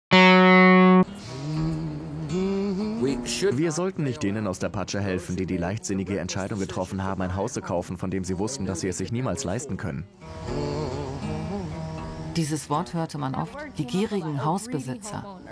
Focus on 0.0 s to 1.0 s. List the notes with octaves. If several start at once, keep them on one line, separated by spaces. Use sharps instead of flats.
F#3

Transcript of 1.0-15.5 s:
Wir sollten nicht denen aus der Patsche helfen, die die leichtsinnige Entscheidung getroffen haben, ein Haus zu kaufen, von dem sie wussten, dass sie es sich niemals leisten können. Dieses Wort hörte man oft, die gierigen Hausbesitzer.